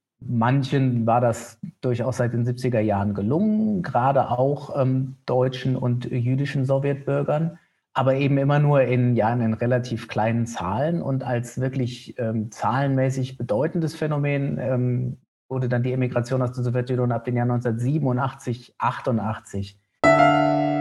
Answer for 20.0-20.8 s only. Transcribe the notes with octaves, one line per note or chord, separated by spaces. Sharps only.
D3 E5
F5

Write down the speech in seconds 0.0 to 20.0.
Manchen war das durchaus seit den 70er Jahren gelungen, gerade auch ähm, deutschen und jüdischen Sowjetbürgern, aber eben immer nur in, ja, in relativ kleinen Zahlen. Und als wirklich ähm, zahlenmäßig bedeutendes Phänomen ähm, wurde dann die Emigration aus der Sowjetunion ab dem Jahr 1987, 88